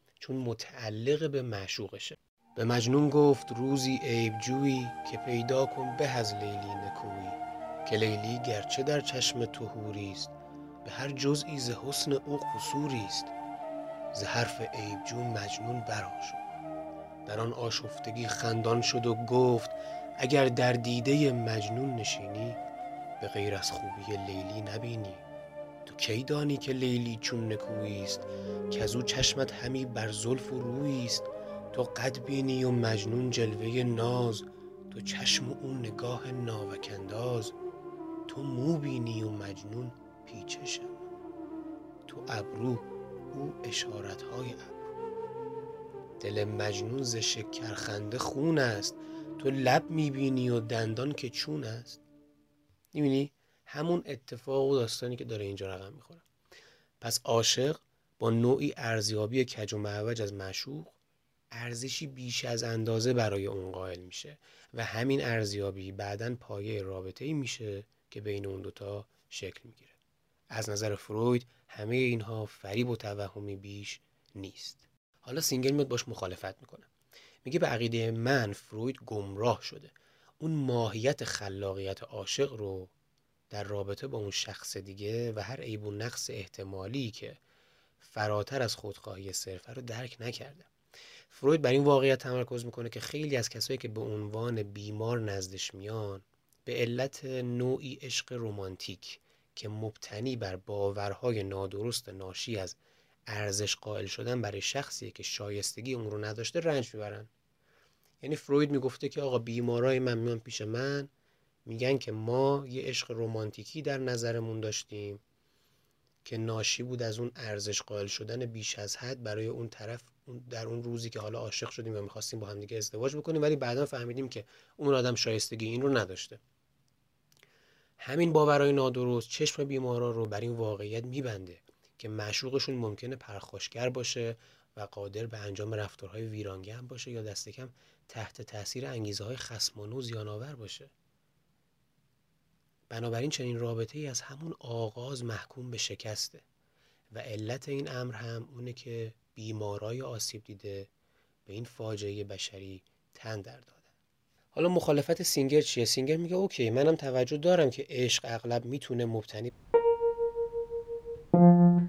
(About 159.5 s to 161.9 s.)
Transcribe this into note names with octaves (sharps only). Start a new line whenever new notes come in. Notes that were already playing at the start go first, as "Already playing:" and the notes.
A#4
F3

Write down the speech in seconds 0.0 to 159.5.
چون متعلق به معشوقشه. به مجنون گفت روزی عیب جویی که پیدا کن به از لیلی نکویی که لیلی گرچه در چشم تو است به هر جزئی ز حسن او قصوری است ز حرف عیب جو مجنون شد در آن آشفتگی خندان شد و گفت اگر در دیده مجنون نشینی به غیر از خوبی لیلی نبینی. تو کی دانی که لیلی چون نکویی است که از او چشمت همی بر زلف و رویی است تو قد بینی و مجنون جلوه ناز تو چشم و اون نگاه ناوکنداز. تو مو بینی و مجنون پیچشم تو ابرو او اشارت های ابرو. دل مجنون ز شکرخنده خون است. تو لب می‌بینی و دندان که چون است. می‌بینی؟ همون اتفاق و داستانی که داره اینجا رقم می‌خوره. پس عاشق با نوعی ارزیابی کج و معوج از معشوق ارزشی بیش از اندازه برای اون قائل میشه و همین ارزیابی بعدا پایه رابطه ای میشه که بین اون دوتا شکل می‌گیره. از نظر فروید همه اینها فریب و توهمی بیش نیست. حالا سینگر میاد باش مخالفت می‌کنه. میگه به عقیده من فروید گمراه شده. اون ماهیت خلاقیت عاشق رو در رابطه با اون شخص دیگه و هر عیب و نقص احتمالی که فراتر از خودخواهی صرفه رو درک نکرده. فروید بر این واقعیت تمرکز می‌کنه که خیلی از کسایی که به عنوان بیمار نزدش میان به علت نوعی عشق رمانتیک که مبتنی بر باورهای نادرست ناشی از ارزش قائل شدن برای شخصی که شایستگی اون رو نداشته رنج می‌برن. یعنی فروید می‌گفته که آقا بیمارای من میان پیش من میگن که ما یه عشق رمانتیکی در نظرمون داشتیم. که ناشی بود از اون ارزش قائل شدن بیش از حد برای اون طرف در اون روزی که حالا عاشق شدیم و می‌خواستیم با هم دیگه ازدواج بکنیم ولی بعدا فهمیدیم که اون آدم شایستگی این رو نداشته. همین باورهای نادرست چشم بیمارا رو بر این واقعیت میبنده که معشوقشون ممکنه پرخاشگر باشه و قادر به انجام رفتارهای ویرانگر هم باشه یا دست کم تحت تاثیر انگیزه های خسمانه و زیانآور باشه. بنابراین چنین رابطه ای از همون آغاز محکوم به شکسته و علت این امر هم اونه که بیمارای آسیب دیده به این فاجعه بشری تن در دادن. حالا مخالفت سینگر چیه؟ سینگر میگه OK منم توجه دارم که عشق اغلب می‌تونه مبتنی